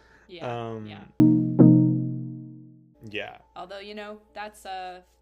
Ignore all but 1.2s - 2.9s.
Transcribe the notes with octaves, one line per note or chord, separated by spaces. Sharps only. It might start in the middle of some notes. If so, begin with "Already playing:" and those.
Already playing: C3 F3 A#3 D#4
C3 F3 A#3 D#4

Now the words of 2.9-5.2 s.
yeah. Although you know that's uh